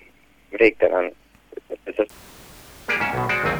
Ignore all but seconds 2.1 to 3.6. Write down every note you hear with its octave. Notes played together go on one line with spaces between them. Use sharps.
A#3 G4 G#4 D5
G#2 C#4 E5
B1 B2
G#3 F#4 C5 D5
G#1 D#2 F#3 C4 G#5